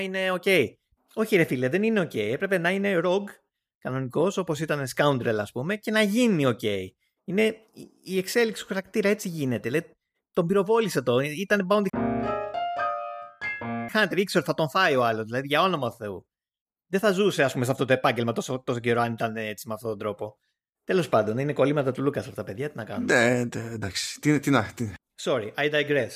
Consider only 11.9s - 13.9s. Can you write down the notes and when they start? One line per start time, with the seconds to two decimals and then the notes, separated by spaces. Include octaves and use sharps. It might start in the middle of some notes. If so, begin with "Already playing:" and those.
11.93 C2 A#2
12.23 G#4 D5 D#5 E6
12.54 F5
12.76 D5 F5 D6 D#6 G6
13.42 G#6 C7 E7
13.61 A#2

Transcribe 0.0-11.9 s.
είναι OK. Όχι, ρε φίλε, δεν είναι OK. Έπρεπε να είναι rogue, κανονικός, όπως ήταν scoundrel, ας πούμε, και να γίνει OK. Είναι η- η εξέλιξη του χαρακτήρα έτσι γίνεται. Λέει, τον πυροβόλησε το. Ήταν bounty